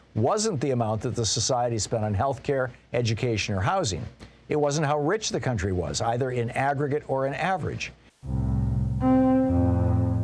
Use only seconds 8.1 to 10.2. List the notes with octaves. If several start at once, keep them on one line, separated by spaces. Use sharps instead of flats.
C2 A2
C4
F2 A2